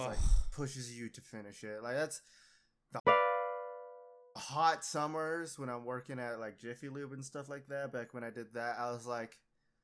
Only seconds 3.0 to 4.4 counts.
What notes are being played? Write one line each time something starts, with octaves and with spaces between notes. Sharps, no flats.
B4 D5 F5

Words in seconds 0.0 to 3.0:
Ugh. like pushes you to finish it. Like that's the